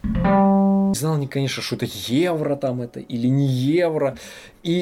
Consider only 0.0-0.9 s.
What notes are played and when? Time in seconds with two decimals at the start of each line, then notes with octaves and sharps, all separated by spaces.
0.04 G3
0.15 F3
0.24 G3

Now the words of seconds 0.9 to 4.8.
знал, конечно, что это евро там это или не евро. И,